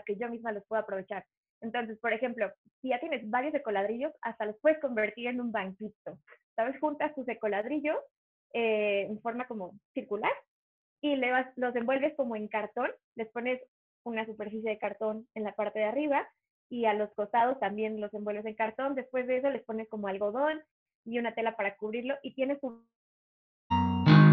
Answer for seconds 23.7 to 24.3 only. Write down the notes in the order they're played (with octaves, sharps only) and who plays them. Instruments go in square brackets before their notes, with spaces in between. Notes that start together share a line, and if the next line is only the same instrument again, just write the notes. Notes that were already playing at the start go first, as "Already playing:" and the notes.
Already playing: [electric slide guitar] F#2 B3 A#5
D#3 G#3 D#4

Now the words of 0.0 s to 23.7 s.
que yo misma los puedo aprovechar. Entonces, por ejemplo, si ya tienes varios ecoladrillos, hasta los puedes convertir en un banquito. ¿sabes? Juntas tus ecoladrillos eh, en forma como circular y le vas, los envuelves como en cartón, les pones una superficie de cartón en la parte de arriba y a los costados también los envuelves en cartón, después de eso les pones como algodón y una tela para cubrirlo y tienes un